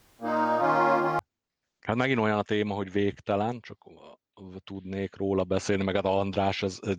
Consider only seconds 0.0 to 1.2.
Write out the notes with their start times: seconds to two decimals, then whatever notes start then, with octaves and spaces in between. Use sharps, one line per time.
0.20 A#2 A#3 D#4
0.60 D#3 A#3 C#4 F4
1.00 D#3 C#4 F4